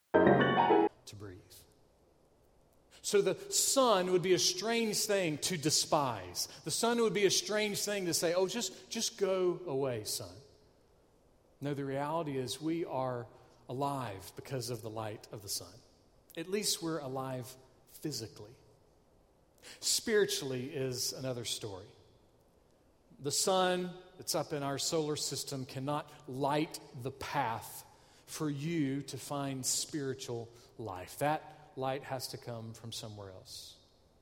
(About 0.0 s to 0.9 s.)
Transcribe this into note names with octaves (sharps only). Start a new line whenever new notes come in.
F#2 E4 G#4 A#4 D#5 G6
C#2 G3 C#4 F4 A#6
F#1 C#6 F#6 A6 F#7
F#5 G#5 A#5
E4 G4 G#4 A#4 G#5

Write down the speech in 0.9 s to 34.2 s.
to breathe. So the sun would be a strange thing to despise. The sun would be a strange thing to say, oh, just, just go away, son. No, the reality is we are alive because of the light of the sun. At least we're alive physically. Spiritually is another story. The sun that's up in our solar system cannot light the path for you to find spiritual life. That light has to come from somewhere else.